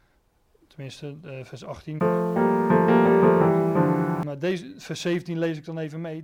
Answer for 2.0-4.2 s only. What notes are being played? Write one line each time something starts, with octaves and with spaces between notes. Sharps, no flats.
F3 A3
G3 A#3
F3 A3
G3 A#3
G3 A#3
F3 A3
E3 G3
D3 F3